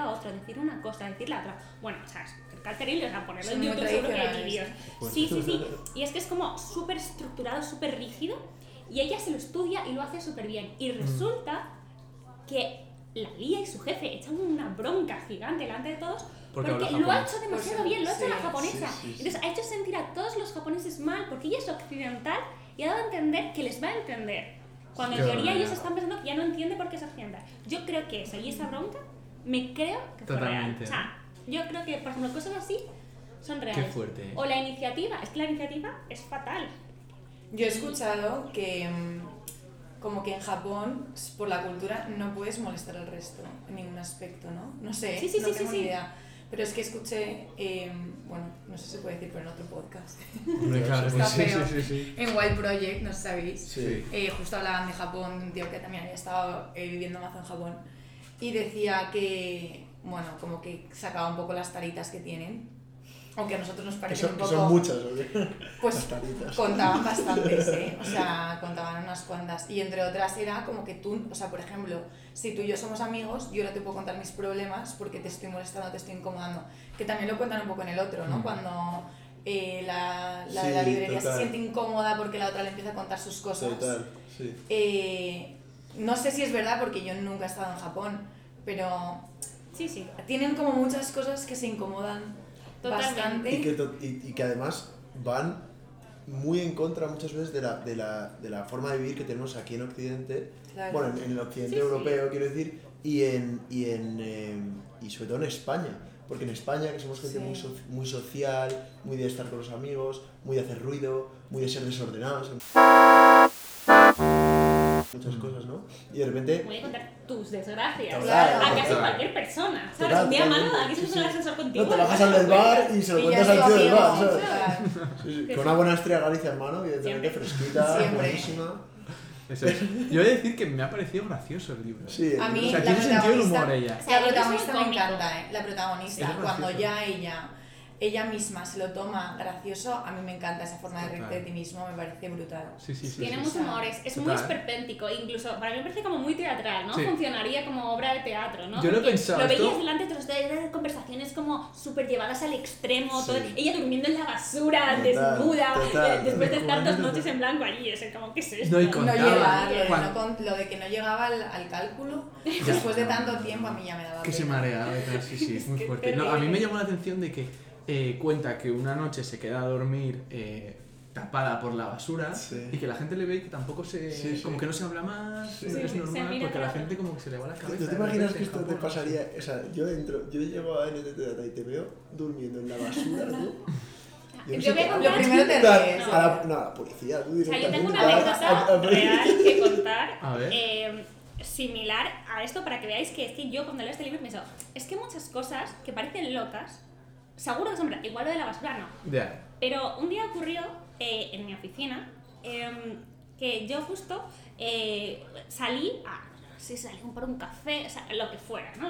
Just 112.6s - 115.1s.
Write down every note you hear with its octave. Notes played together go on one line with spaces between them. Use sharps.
C4 E4 A#4 C#5
A3 C4 D4 E4 B4 D5
D#2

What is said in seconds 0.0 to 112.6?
a otro, decir una cosa, decir la otra. Bueno, o sea, es terrible, o sea, ponerlo en YouTube seguro que hay vídeos. Sí, sí, sí. Y es que es como súper estructurado, súper rígido, y ella se lo estudia y lo hace súper bien. Y resulta que la Lía y su jefe echan una bronca gigante delante de todos Porque porque, lo ha hecho demasiado Pues, bien, lo ha hecho sí, la japonesa. sí, sí, sí. Entonces ha hecho sentir a todos los japoneses mal porque ella es occidental y ha dado a entender que les va a entender. Cuando en Qué teoría ellos están pensando que ya no entiende por qué es occidental. Yo creo que eso y esa bronca me creo que fue real. O sea, yo creo que, por ejemplo, cosas así son reales. fuerte, ¿eh? O la iniciativa, es que la iniciativa es fatal. Yo he escuchado que mm, como que en Japón, por la cultura, no puedes molestar al resto en ningún aspecto, ¿no? No sé, Sí, sí, no sí, tengo sí, ni sí. idea. Pero es que escuché, eh, bueno, no sé si se puede decir, pero en otro podcast. Hombre, claro, Está sí, feo. sí, sí. En Wild Project, no sé si sabéis. Sí. Eh, justo hablaban de Japón, un tío que también había estado eh, viviendo mazo en Japón. Y decía que, bueno, como que sacaba un poco las taritas que tienen. Aunque a nosotros nos parece son, un poco... son muchas, ¿o qué? Pues Las taritas. contaban bastantes, ¿eh? O sea, contaban unas cuantas. Y entre otras era como que tú, o sea, por ejemplo, si tú y yo somos amigos, yo no te puedo contar mis problemas porque te estoy molestando, te estoy incomodando. Que también lo cuentan un poco en el otro, ¿no? Mm. Cuando eh, la, la de la Sí, librería total. se siente incómoda porque la otra le empieza a contar sus cosas. Total, sí. Eh, no sé si es verdad porque yo nunca he estado en Japón, pero Sí, sí. tienen como muchas cosas que se incomodan Totalmente. Y que, to- y, y que además van muy en contra muchas veces de la, de la, de la forma de vivir que tenemos aquí en Occidente, Claro. bueno, en, en el Occidente Sí, sí. europeo quiero decir, y, en, y, en, eh, y sobre todo en España, porque en España que somos gente Sí. muy, so- muy social, muy de estar con los amigos, muy de hacer ruido, muy de ser desordenados en